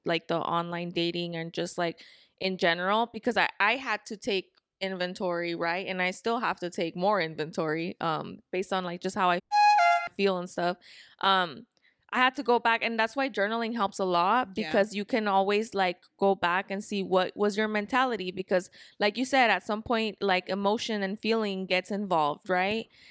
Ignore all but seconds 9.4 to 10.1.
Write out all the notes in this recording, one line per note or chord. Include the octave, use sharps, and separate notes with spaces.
G#5
G#5
F5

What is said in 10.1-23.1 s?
feel and stuff. Um I had to go back and that's why journaling helps a lot because yeah. you can always like go back and see what was your mentality because like you said at some point like emotion and feeling gets involved, right?